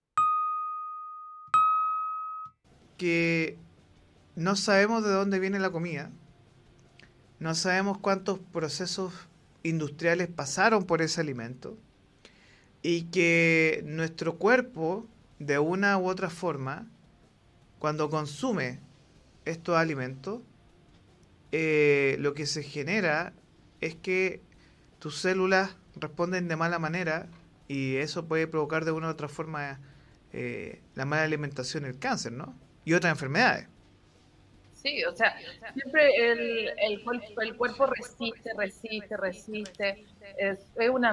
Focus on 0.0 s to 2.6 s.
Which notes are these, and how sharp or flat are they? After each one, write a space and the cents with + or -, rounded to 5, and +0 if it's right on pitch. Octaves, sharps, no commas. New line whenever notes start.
D#6 +0
D#6 +35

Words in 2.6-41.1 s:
que no sabemos de dónde viene la comida, no sabemos cuántos procesos industriales pasaron por ese alimento. Y que nuestro cuerpo, de una u otra forma, cuando consume estos alimentos, eh, lo que se genera es que tus células responden de mala manera y eso puede provocar de una u otra forma eh, la mala alimentación, el cáncer, ¿no? Y otras enfermedades. Sí, o sea, siempre el, el, cuerpo, el cuerpo resiste, resiste, resiste. Es, es, una